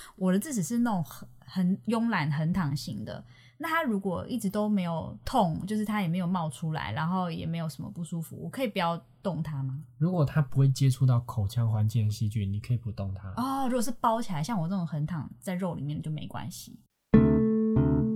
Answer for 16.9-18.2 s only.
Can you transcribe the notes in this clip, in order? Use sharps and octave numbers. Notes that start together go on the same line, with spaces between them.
D2 C3 A3
D2 C3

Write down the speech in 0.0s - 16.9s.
我的智齿是那种很很慵懒横躺型的。那他如果一直都没有痛，就是他也没有冒出来，然后也没有什么不舒服，我可以不要动它吗？如果它不会接触到口腔环境的细菌，你可以不动它。哦，如果是包起来，像我这种横躺在肉里面就没关系。